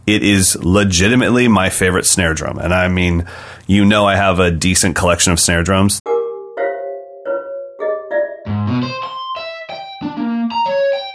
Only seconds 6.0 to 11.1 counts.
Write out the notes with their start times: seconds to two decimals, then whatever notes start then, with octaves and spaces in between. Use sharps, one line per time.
6.06 G4 A#4 G#5 D6
6.57 F4 G4 C5 C#5 E5 F5
7.25 F4 B4 C#5
7.79 G4 G#4 D#5
8.11 F4 D5 E5
8.46 G#2
8.67 B2
8.83 C5
9.04 C6
9.36 E5
9.70 G5
10.02 D4
10.17 A#3
10.52 A#5
10.66 C#5
10.93 G5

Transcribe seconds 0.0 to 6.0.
It is legitimately my favorite snare drum. And I mean, you know, I have a decent collection of snare drums.